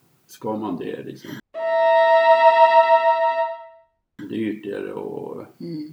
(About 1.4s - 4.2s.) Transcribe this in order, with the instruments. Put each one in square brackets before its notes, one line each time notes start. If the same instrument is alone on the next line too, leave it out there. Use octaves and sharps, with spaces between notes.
[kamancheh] E5 A#5